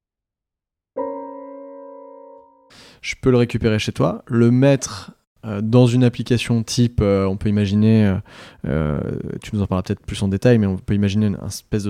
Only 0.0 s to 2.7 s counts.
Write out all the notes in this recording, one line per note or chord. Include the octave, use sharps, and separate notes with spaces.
C#4 A#4 C5 C#5 A#5 B5